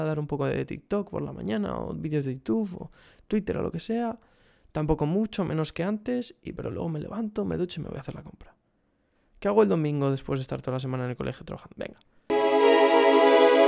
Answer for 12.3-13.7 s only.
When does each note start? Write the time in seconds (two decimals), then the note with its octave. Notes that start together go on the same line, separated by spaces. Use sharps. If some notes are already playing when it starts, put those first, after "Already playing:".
Already playing: C#4 E4 G#4
12.59 A#4
12.90 A#4
13.20 B4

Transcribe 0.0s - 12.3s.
dar un poco de TikTok por la mañana, o vídeos de YouTube, o Twitter, o lo que sea. Tampoco mucho, menos que antes, y pero luego me levanto, me ducho y me voy a hacer la compra. ¿Qué hago el domingo después de estar toda la semana en el colegio trabajando? Venga,